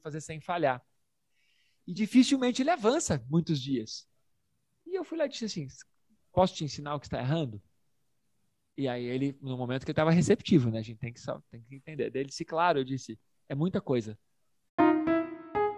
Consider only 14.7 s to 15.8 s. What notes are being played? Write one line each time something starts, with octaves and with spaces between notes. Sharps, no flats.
D#4 F4
E4
G#4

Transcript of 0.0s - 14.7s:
fazer sem falhar. E dificilmente ele avança muitos dias. E eu fui lá e disse assim: posso te ensinar o que está errando? E aí ele, no momento que ele estava receptivo, né? A gente tem que, tem que entender. Daí ele disse, claro, eu disse, é muita coisa.